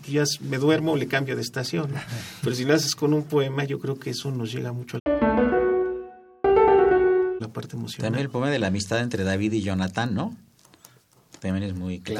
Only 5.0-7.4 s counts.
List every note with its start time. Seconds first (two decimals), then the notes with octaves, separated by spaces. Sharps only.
5.06 D4
5.22 A3
5.37 B3
5.52 F#4
6.44 G4
6.56 A4
6.68 G4
6.78 F#4
6.91 F#4